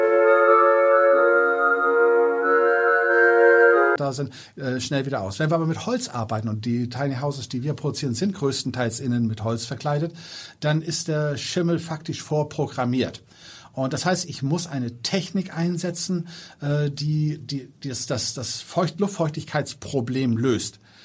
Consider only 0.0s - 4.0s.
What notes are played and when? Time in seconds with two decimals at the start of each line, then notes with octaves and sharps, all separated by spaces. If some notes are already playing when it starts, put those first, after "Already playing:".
Already playing: F4 A4 C#5
0.25 D#6 F6
0.46 F4 A4 C#5 D6 E6
0.69 D6 E6
0.90 E6 F#6
1.12 C#4 F4 A#4 D#6 F6
1.77 C#4 F4 A#4
2.42 F4 A#4 C#5 E6 F#6
2.64 F6 G6
2.85 E6 F#6
3.07 F4 A#4 C#5 F6 G6
3.40 F6 G6
3.72 F4 G#4 B4 D#6 F6